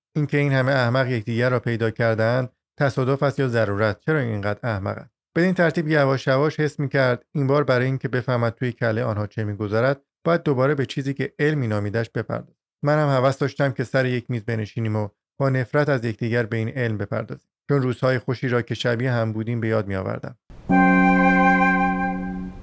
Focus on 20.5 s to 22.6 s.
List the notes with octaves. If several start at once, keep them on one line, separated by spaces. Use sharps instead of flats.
F#3 C#4 C5 G5